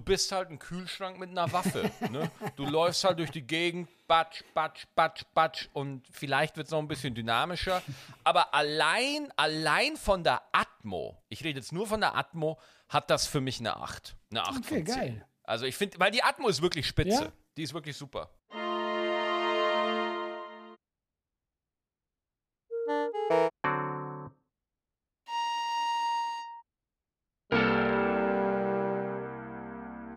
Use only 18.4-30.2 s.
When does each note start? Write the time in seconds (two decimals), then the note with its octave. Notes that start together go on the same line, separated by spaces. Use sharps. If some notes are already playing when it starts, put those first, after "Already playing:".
18.53 A3 F4 D#5 A#5 C6
22.70 A#4
22.88 D4
23.14 G#4 A4
23.30 E3 A#4
23.64 D3 F#3 C4 F#4 D5
25.30 A#5
27.52 C2 G3 A#3 A4 A#4 C#7